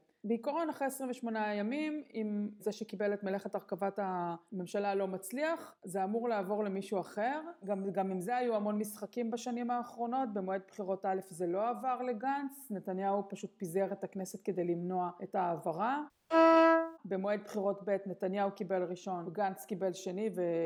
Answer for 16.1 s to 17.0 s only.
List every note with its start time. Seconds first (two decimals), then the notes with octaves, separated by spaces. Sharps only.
16.32 E4